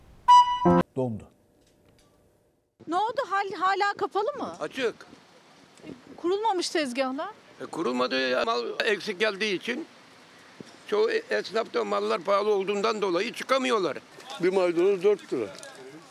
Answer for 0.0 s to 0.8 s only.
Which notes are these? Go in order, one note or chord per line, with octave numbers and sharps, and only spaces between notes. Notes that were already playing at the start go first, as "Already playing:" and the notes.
B5
F3 C4